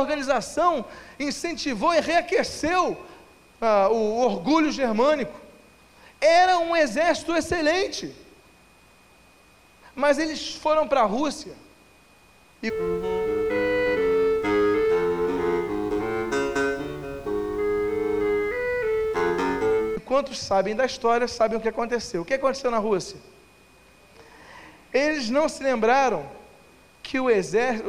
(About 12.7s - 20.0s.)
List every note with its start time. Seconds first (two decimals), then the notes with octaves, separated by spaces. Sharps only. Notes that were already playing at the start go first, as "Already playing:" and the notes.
Already playing: A4
12.79 F3
13.02 F#3 A4
13.26 G#2
13.50 G#2 B4
13.85 G#2
13.96 F#2 A4
14.43 G#2 G#4
14.75 A4
14.91 F2
15.06 A4
15.27 F#2
15.37 F2 G#4
15.69 G#2 F#4
15.91 G#2
16.00 A2 F4
16.32 C#3 F4
16.55 C#3 D4
16.78 D3 F#4
17.02 C#3
17.26 G#2 F#4
17.57 G#4
17.88 A4
18.20 G#4
18.51 B4
18.82 A4
19.15 F2 G#4
19.38 F#2
19.61 A2 A4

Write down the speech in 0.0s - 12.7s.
organização incentivou e reaqueceu ah, o orgulho germânico. Era um exército excelente. Mas eles foram para a Rússia. E